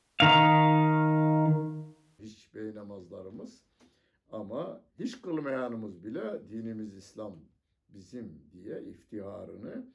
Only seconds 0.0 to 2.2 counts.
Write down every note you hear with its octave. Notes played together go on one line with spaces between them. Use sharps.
D#3 F5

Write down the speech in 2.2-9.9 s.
Hiç bey namazlarımız. Ama hiç kılmayanımız bile dinimiz İslam bizim diye iftiharını